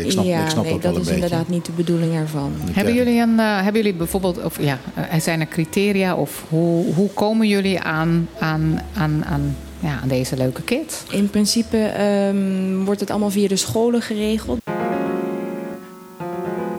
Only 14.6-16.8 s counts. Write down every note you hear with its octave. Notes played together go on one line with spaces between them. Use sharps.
F3 G#3
F#3 A#3
A#3 C#4
F#3
F3
F#3
F3 G#3
G#3 B3